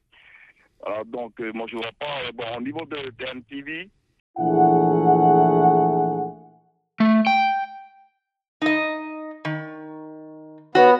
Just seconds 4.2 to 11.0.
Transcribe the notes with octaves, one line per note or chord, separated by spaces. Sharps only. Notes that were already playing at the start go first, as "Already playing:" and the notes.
A#1 E3 A3 E4 G#4 F#5
A3
G5
D#4 D#5
D#3
B3 F#4 C#5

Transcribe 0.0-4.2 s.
Alors, donc, euh, moi, je vois pas. bon, au niveau de, de MTV,